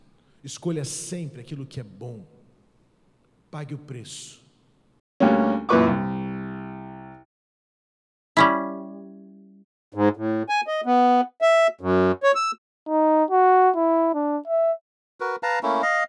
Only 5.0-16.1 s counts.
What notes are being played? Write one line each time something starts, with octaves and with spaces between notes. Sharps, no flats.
D2 D3 G3 A#3 C#4
F#2 A#2 E3 B4 C#6 D6
C2
G3 C#4 E4
G#2
A2
G#5
D#5
B3
E5
F#2
C#5
E6
D#4
F#4
E4
D4
E5
F#4 A#4 B4
B4 F5 A5 A#5
A3 A#3 C#4 E4
D#5 F5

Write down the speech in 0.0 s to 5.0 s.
escolha sempre aquilo que é bom, pague o preço.